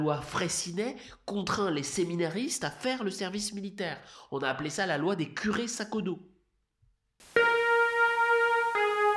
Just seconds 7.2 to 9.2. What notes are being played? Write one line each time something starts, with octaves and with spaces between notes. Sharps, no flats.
A#4
G#4